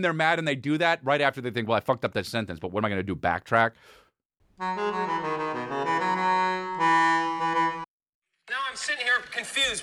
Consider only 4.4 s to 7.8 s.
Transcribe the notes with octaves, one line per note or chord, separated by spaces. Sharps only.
F#3
G#3
F#3
E3
D#3
D#3
B2
C#3
E3
F#3
F#3
E3
E3
E3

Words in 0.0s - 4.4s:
they're mad and they do that, right after they think, Well, I fucked up that sentence, but what am I gonna do? Backtrack?